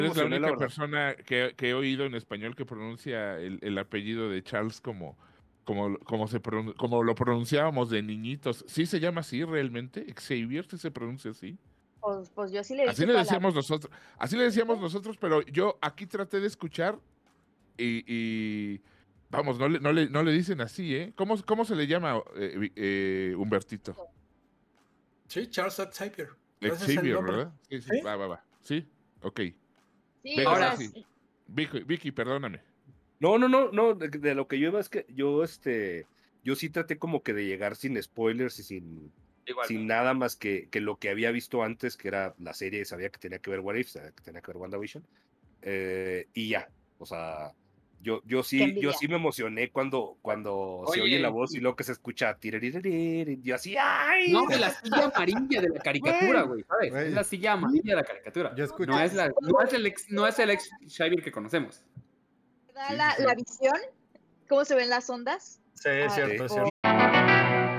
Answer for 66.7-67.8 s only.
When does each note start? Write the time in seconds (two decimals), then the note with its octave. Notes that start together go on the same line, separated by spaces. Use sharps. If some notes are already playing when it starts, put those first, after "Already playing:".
66.84 A2 F#3 A3 C4
66.99 B3 D4
67.13 B2 F#3 D4 F#4
67.28 E4 G4
67.43 B2 F#3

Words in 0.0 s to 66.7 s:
eres la emocioné, la, única persona que, que he oído en español que pronuncia el, el apellido de Charles como, como, como, se como lo pronunciábamos de niñitos. ¿Sí se llama así realmente? ¿Xavier se pronuncia así? Pues, pues yo sí le Así le la- decíamos nosotros. Así le decíamos nosotros, pero yo aquí traté de escuchar y, y- vamos, no le, no, le, no le dicen así, ¿eh? ¿Cómo, cómo se le llama eh, eh, Humbertito? Sí, Charles Xavier. Xavier. ¿verdad? Sí, sí, ¿Sí? va, va, va. Sí, ok. Sí, Venga, ahora sí. Vicky, Vicky, perdóname. No, no, no, no. De, de lo que yo iba es que yo, este. Yo sí traté como que de llegar sin spoilers y sin, Igual. sin nada más que, que lo que había visto antes, que era la serie, sabía que tenía que ver What If, sabía que tenía que ver WandaVision. eh, y ya. O sea, yo, yo sí, yo sí me emocioné cuando, cuando se Oye. oye la voz y luego que se escucha y yo así, ¡ay! No, de la silla amarilla de la caricatura, güey, ¿sabes? Güey. Es la silla amarilla de la caricatura. Yo. No es, la, no es el ex, no es el ex Xavier que conocemos. da Sí, la, sí. la visión, cómo se ven las ondas. Sí, es cierto, es cierto.